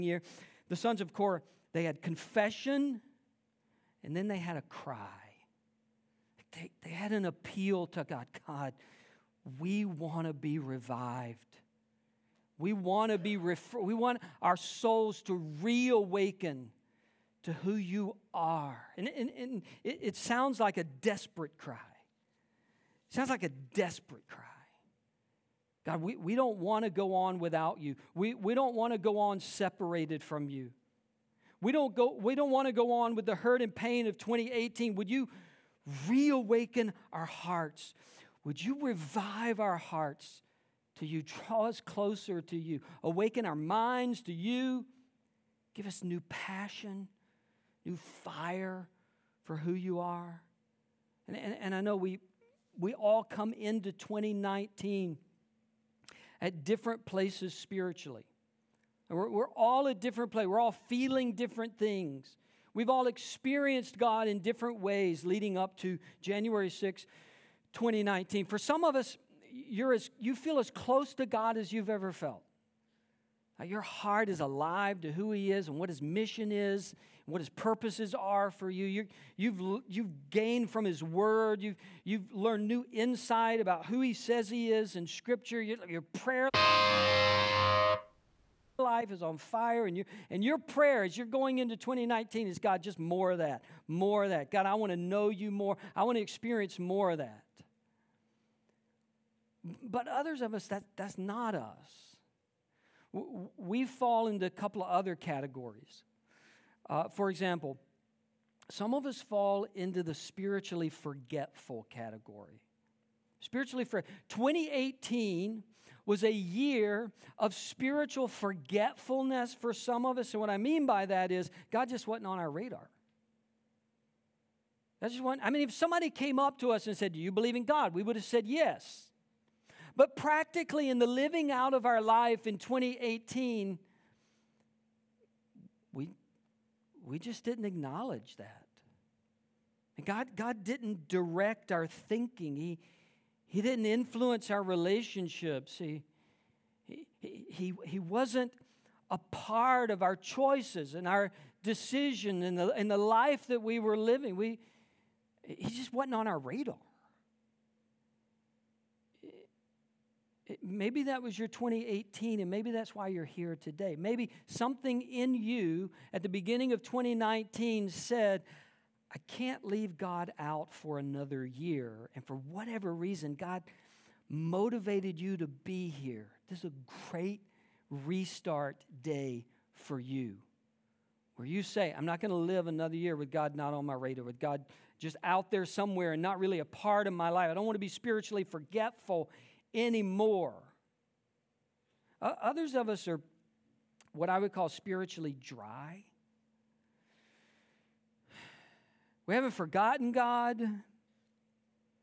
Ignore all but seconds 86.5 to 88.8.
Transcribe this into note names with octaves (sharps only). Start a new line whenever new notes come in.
C5 D#5